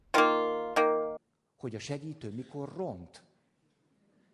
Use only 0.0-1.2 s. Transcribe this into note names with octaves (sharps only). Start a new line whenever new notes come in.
D#3 A#3 F4
D#3 A#3